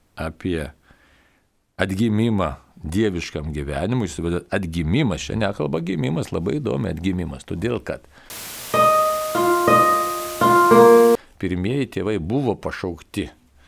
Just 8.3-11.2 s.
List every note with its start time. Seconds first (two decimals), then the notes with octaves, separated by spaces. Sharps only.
8.74 D#5
9.35 F4
9.68 D#5
10.41 F4
10.71 A#3